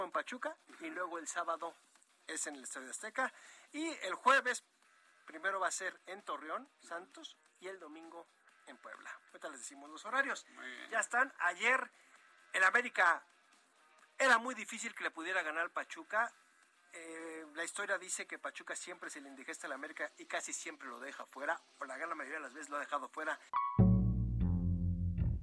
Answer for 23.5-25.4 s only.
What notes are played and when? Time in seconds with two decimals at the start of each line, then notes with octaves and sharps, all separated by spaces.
23.53 B5 C#6
23.79 A#1 A2 F#3
24.40 F#1 F2
25.18 D#1 A1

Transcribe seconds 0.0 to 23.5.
en Pachuca y luego el sábado es en el Estadio Azteca. Y el jueves primero va a ser en Torreón, Santos, y el domingo en Puebla. Ahorita les decimos los horarios. Ya están. Ayer el América era muy difícil que le pudiera ganar Pachuca. Eh, la historia dice que Pachuca siempre se le indigesta al América y casi siempre lo deja fuera, o la gran mayoría de las veces lo ha dejado fuera